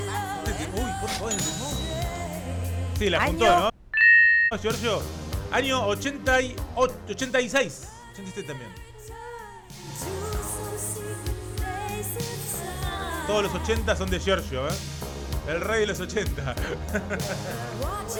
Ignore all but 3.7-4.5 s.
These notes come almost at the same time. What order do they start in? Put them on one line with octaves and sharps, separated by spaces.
A6 E7 A#6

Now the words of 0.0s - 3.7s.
Uy, por favor. Sí, la apuntó, Año.